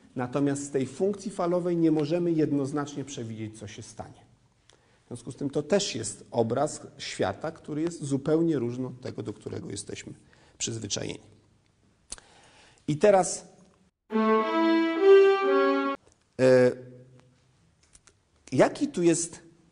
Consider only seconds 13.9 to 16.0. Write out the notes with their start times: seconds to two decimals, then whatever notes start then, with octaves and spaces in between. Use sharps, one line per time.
14.12 A3
14.44 E4
15.00 G4
15.45 C#4